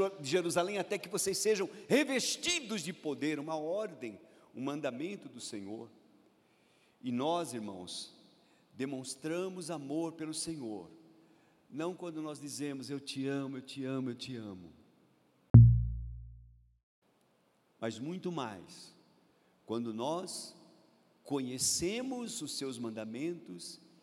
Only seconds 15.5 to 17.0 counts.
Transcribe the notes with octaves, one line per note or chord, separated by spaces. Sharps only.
A#1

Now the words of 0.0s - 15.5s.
Jerusalém, até que vocês sejam revestidos de poder, uma ordem, um mandamento do Senhor. E nós, irmãos, demonstramos amor pelo Senhor não quando nós dizemos eu te amo, eu te amo, eu te amo,